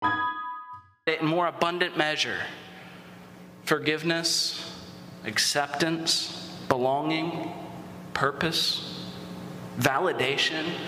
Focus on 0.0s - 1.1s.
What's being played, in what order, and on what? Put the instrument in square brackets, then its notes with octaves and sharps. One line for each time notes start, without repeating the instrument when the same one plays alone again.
[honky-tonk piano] B5 D#6 G#6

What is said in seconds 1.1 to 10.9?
it in more abundant measure forgiveness, acceptance, belonging, purpose validation,